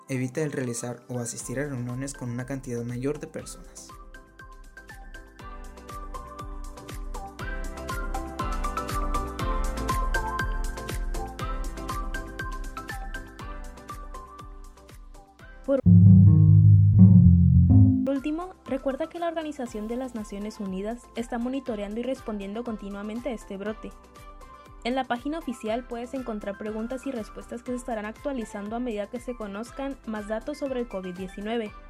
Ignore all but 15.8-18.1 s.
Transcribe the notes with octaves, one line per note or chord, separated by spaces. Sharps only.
G#2 F3
G#2 D#3 F#3
G#2
G#2 D#3
G#2
G#2
G#2
G#2
F#3
C3 F3
F2
C3
F2
G#2 G#3 C4